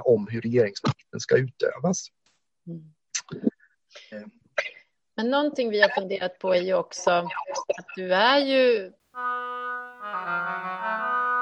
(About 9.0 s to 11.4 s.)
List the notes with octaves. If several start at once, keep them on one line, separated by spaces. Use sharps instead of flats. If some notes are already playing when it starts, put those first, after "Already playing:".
B3
G#3
F#3
F3
F#3
F#3
A3
B3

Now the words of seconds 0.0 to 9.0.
om hur regeringsmakten ska utövas. Mm. Men någonting vi har funderat på är ju också att du är ju